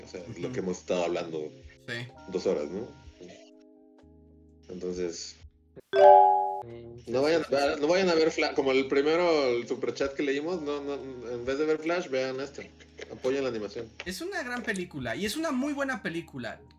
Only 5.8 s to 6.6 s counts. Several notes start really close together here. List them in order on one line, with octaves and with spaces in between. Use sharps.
G4 E5 D5 F#5 G#5